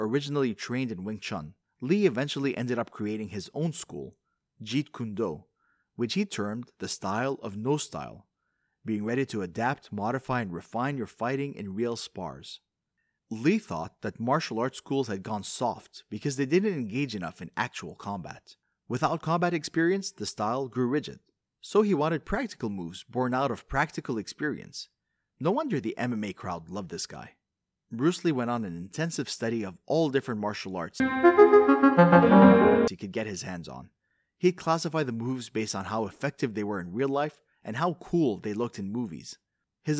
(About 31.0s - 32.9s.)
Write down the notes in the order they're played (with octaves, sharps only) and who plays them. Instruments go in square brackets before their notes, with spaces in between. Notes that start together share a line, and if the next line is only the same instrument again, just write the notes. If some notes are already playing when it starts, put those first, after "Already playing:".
Already playing: [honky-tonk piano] C4
[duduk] F4
G#4
G#4
C#4
C#4
F3
[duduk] F3 [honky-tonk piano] C#4
[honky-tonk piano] A#3
[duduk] G3 [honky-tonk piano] C#4
[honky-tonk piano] C4
A#3
G#3
A#3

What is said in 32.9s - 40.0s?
he could get his hands on. He'd classify the moves based on how effective they were in real life and how cool they looked in movies. His